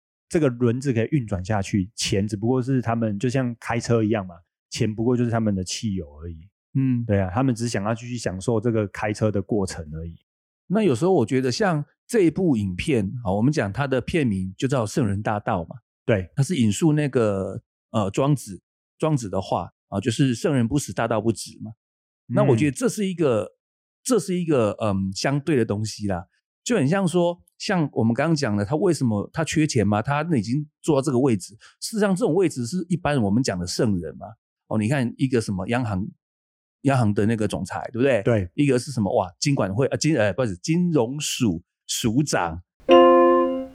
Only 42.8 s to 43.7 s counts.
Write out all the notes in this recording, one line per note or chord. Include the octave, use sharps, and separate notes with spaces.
C4 F4 F5 F7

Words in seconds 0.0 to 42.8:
这个轮子可以运转下去，钱只不过是他们就像开车一样嘛，钱不过就是他们的汽油而已。嗯，对啊，他们只想要继续享受这个开车的过程而已。那有时候我觉得像这一部影片啊，我们讲它的片名就叫《圣人大道》嘛，对，它是引述那个呃庄子庄子的话啊，就是圣人不死，大道不止嘛。那我觉得得这是一个，这是一个嗯相对的东西啦，就很像说，像我们刚刚讲的，他为什么他缺钱嘛？他已经做到这个位置，事实上这种位置是一般我们讲的圣人嘛。哦，你看一个什么央行，央行的那个总裁，对不对？对，一个是什么哇？金管会啊，金呃不是金融署署长，